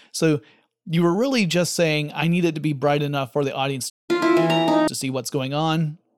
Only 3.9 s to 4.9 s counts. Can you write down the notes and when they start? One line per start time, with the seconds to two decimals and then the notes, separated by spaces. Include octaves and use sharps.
4.10 F4
4.22 E4
4.37 E3
4.50 A#5
4.68 D#4